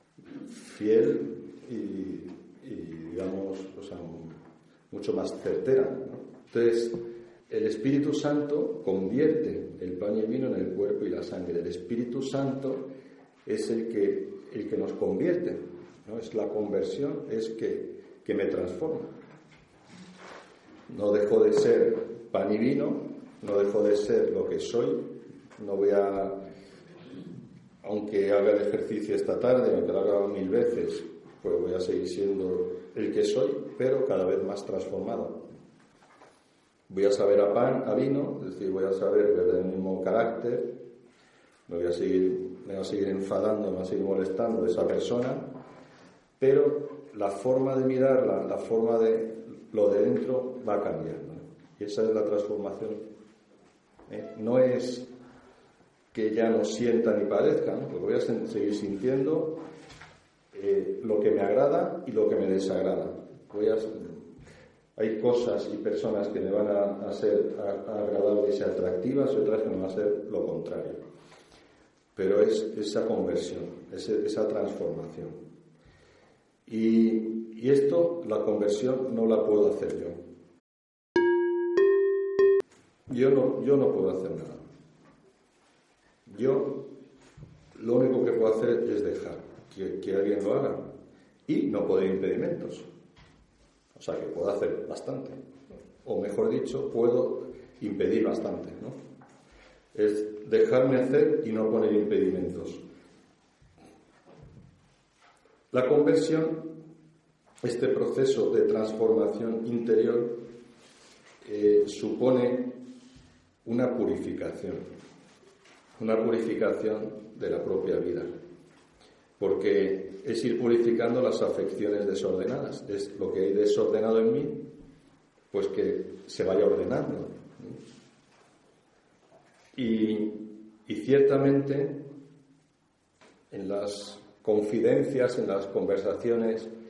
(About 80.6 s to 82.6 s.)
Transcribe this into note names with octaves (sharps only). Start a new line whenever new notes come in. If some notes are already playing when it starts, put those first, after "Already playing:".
F4
G4
G4